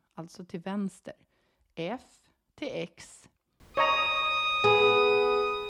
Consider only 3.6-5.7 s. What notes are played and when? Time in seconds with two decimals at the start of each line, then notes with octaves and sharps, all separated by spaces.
3.77 C#5 D#5 A#5 D#6
4.64 B3 G#4